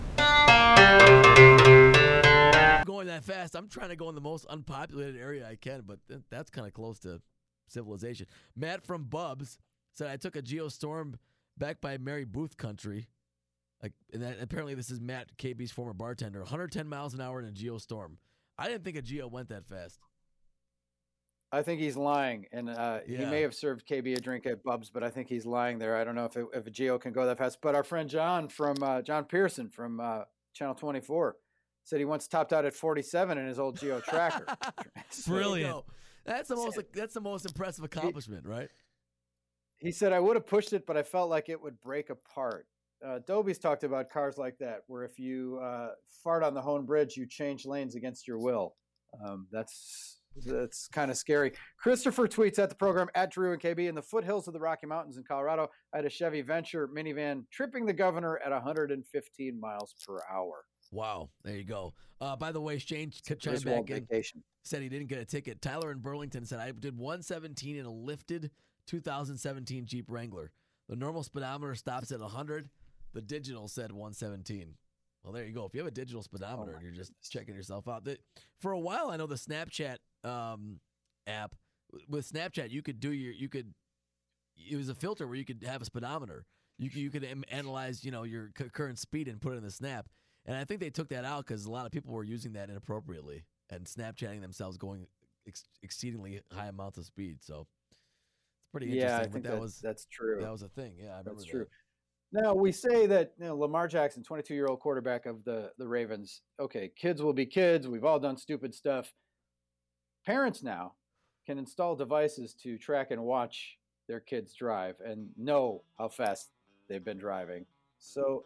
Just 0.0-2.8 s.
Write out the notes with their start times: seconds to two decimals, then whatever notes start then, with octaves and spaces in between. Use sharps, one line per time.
0.18 D4
0.48 A#3
0.77 G3
1.00 A#2
1.07 C3
1.24 A#2
1.36 C3
1.58 A#2
1.65 C3
1.94 D3
2.24 D3
2.53 D#3